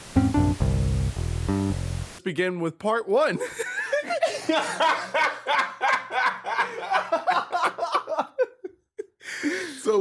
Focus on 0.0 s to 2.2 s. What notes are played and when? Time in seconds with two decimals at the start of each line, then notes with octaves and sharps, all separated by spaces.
0.16 E2 G#2 C4 C#4
0.34 A#1 F#2 C3 D4
0.60 G1 C2
1.16 E1
1.49 G2
1.70 F1